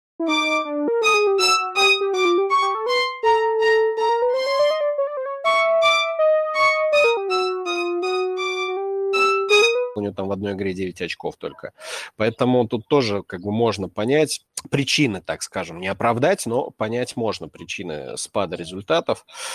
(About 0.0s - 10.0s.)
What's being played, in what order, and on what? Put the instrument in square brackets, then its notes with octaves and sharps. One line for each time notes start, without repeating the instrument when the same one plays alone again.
[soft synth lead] E4
[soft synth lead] D#4 [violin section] D6
[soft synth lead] D4
A#4
[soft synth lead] A4 [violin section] D#6
[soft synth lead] G#4
G4
[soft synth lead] F#4 [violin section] E6
[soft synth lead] G4 [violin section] D#6
[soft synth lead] G4
[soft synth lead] F#4 [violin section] D6
[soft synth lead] F4
G4
[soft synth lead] G4 [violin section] C#6
[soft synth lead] G4
A4
[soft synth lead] B4 [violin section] C6
[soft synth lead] A4 [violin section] A#5
[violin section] A#5
[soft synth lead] A4 [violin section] A#5
[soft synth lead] A#4
B4
[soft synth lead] C5 [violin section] C6
[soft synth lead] C#5
D5
D#5
D5
C#5
D5
C5
C#5
[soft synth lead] E5 [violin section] C#6
[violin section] D6
[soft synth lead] D#5
[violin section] C#6
[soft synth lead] D5 [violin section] D#6
[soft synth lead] A#4
G4
[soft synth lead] F#4 [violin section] E6
[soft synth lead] F4 [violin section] D#6
[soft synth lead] F#4 [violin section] D#6
[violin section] D6
[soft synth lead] F#4
G4
[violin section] E6
[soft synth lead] G#4 [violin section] D#6
[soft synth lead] A#4
B4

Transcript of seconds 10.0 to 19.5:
У него там в одной игре 9 очков только. Поэтому тут тоже как бы можно понять причины, так скажем, не оправдать, но понять можно причины спада результатов.